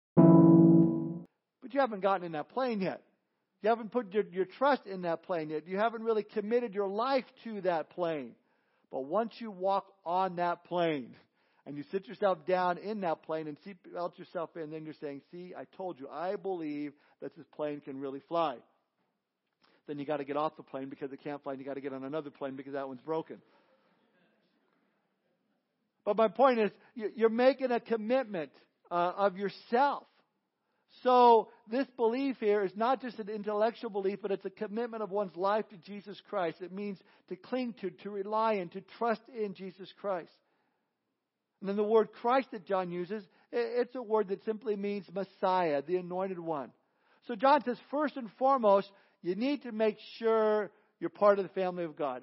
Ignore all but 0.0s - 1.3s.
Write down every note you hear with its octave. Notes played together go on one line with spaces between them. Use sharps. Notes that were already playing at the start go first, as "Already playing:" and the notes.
D#3 F3 A#3 C#4 E4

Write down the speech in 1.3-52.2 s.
But you haven't gotten in that plane yet. You haven't put your, your trust in that plane yet. You haven't really committed your life to that plane. But once you walk on that plane, and you sit yourself down in that plane and seatbelt yourself in, then you're saying, see, I told you, I believe that this plane can really fly. Then you gotta get off the plane because it can't fly and you gotta get on another plane because that one's broken. But my point is, you're making a commitment uh, of yourself. So this belief here is not just an intellectual belief, but it's a commitment of one's life to Jesus Christ. It means to cling to, to rely in, to trust in Jesus Christ. And then the word Christ that John uses, it's a word that simply means Messiah, the anointed one. So John says, first and foremost, you need to make sure you're part of the family of God.